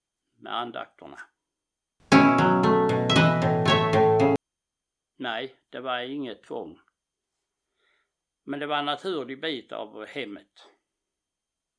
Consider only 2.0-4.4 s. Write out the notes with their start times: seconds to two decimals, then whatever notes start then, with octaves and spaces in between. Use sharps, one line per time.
2.12 B2 C#4 E4
2.38 F#3
2.63 A3
2.89 B2
3.10 E5
3.16 E3 B4 D#5
3.42 A2
3.65 A3 C#5 E5
3.93 A2
4.20 C#3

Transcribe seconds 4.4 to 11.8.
Nej, det var inget tvång. Men det var en naturlig bit av hemmet.